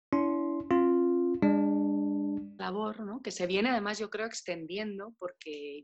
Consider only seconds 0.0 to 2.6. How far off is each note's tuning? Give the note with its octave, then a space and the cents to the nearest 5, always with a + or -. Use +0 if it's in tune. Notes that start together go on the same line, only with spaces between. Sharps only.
C#4 +45 E4 +0 C6 +0
C4 +45 F4 +0
G#3 -35 D4 +0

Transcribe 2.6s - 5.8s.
labor, que se viene además yo creo extendiendo, porque